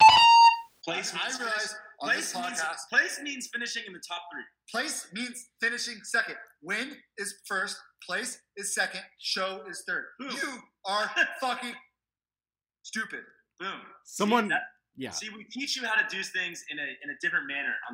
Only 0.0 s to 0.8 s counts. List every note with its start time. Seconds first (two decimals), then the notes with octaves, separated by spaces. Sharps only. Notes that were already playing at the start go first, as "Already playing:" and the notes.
0.01 A5
0.09 B5
0.17 A#5